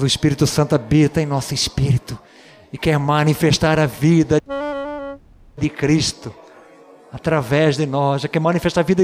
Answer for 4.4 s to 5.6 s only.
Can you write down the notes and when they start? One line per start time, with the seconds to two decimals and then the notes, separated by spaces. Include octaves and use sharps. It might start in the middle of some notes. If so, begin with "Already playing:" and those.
4.49 C#4
4.61 D4
4.73 C#4
4.85 D4
4.99 C#4